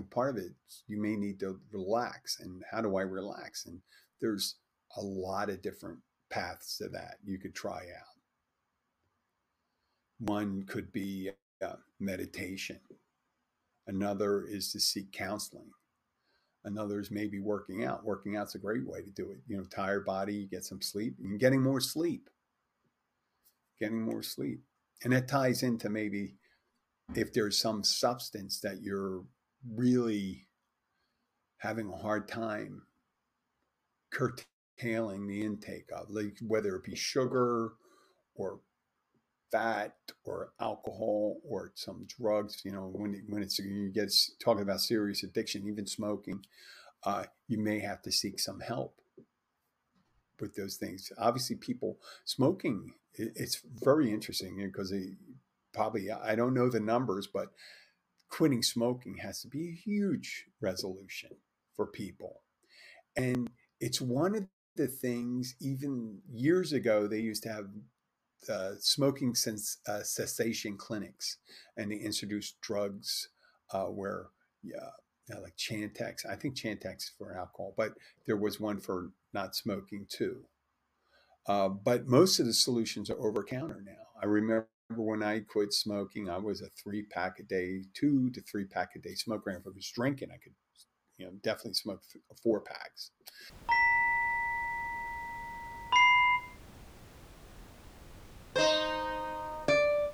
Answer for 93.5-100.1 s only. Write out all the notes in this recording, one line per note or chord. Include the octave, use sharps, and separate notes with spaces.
A#5 B6
B5 C7
D#4 C5
D5